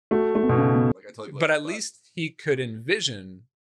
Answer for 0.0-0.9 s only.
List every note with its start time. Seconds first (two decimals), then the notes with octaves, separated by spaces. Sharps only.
0.11 A3 F#4
0.35 A3
0.43 B3
0.49 B2
0.58 C#3
0.75 B3